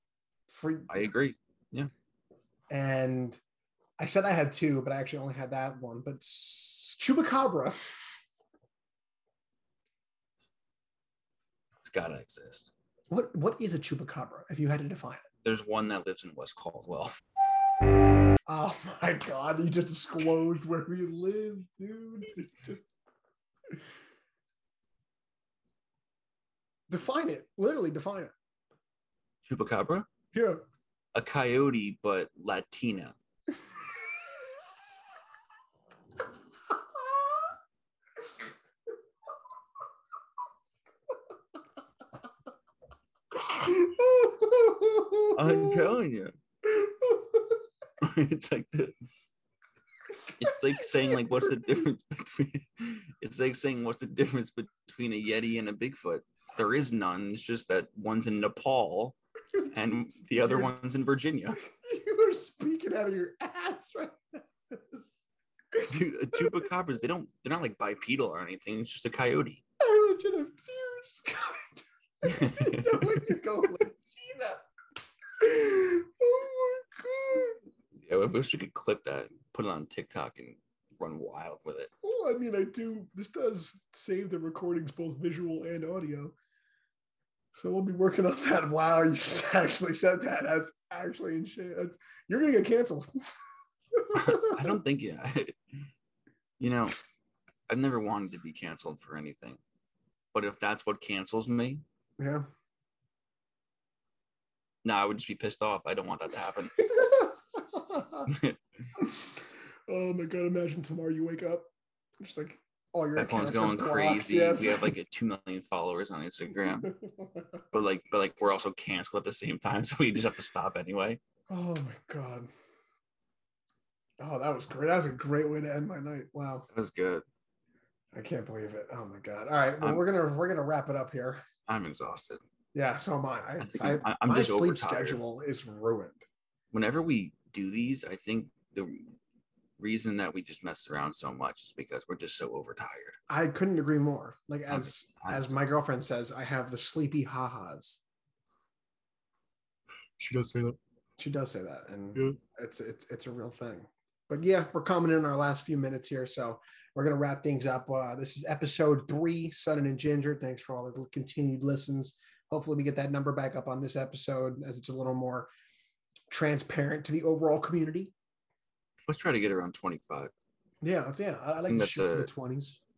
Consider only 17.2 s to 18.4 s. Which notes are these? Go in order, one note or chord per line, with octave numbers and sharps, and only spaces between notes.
G5
G1 G4